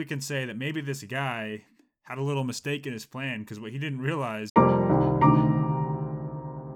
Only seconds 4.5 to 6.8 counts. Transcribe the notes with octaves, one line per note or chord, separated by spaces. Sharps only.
F2 C3 G3 A#3 A#5 D6
C2 C3 D#3
D2 C3 D#3 A#5 D6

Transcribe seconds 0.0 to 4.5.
can say that maybe this guy had a little mistake in his plan because what he didn't realize